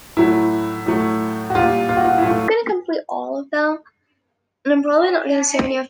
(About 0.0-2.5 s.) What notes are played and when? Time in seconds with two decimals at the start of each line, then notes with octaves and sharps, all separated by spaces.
0.17 A2 F#3 A3 E4
0.86 A2 F#3 A3
1.50 F#4
1.55 A#2 G3 F4
1.89 F4
1.97 F#4
2.05 F4
2.18 E4
2.22 A2 F#3 A3 F4